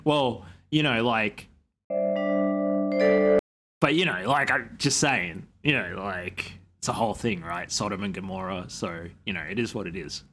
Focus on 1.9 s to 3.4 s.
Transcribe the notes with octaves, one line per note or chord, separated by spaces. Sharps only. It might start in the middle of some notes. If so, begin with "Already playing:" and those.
Already playing: G3 D4 C5 D5 E5
G3 D4
C5
G3 D4 A4 D5